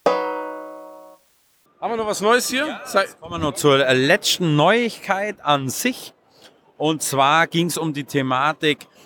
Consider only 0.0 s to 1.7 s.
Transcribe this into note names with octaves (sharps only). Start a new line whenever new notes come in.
F#3 D#4 B4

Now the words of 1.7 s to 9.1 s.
Haben wir noch was Neues hier? Ja, jetzt kommen wir noch zur äh, letzten Neuigkeit an sich. Und zwar ging es um die Thematik